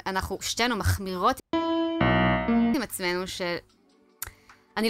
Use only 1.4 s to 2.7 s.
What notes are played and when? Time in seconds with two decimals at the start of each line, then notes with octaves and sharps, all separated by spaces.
1.53 E4
2.01 B1
2.48 A#3